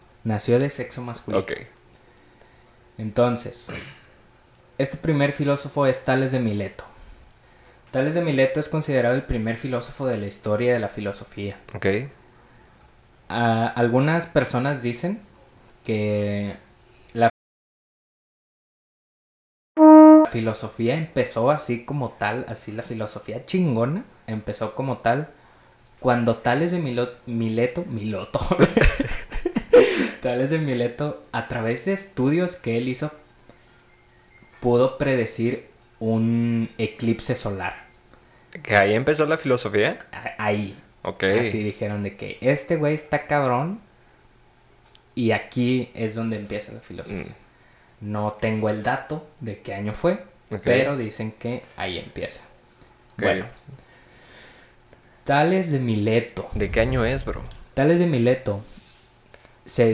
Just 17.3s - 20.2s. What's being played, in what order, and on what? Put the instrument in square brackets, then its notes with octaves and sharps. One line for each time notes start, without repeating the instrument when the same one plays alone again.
[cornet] D#4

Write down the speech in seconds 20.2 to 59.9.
filosofía empezó así como tal, así la filosofía chingona empezó como tal cuando Tales de Milo- Mileto, Miloto, Tales de Mileto a través de estudios que él hizo pudo predecir un eclipse solar. Que ahí empezó la filosofía. Ahí, Ok. Así dijeron de que este güey está cabrón y aquí es donde empieza la filosofía. Mm, No tengo el dato de qué año fue, pero dicen que ahí empieza. Bueno, Tales de Mileto. ¿De qué año es, bro? Tales de Mileto se